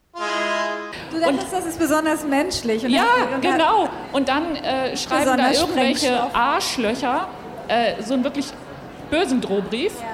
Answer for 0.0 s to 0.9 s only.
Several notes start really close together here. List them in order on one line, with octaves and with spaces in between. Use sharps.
F4 G#3 E4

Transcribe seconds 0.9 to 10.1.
Du dachtest, das ist besonders menschlich. Und Ja, und genau. Und dann äh, schreiben da irgendwelche. Arschlöcher äh, so einen wirklich bösen Drohbrief.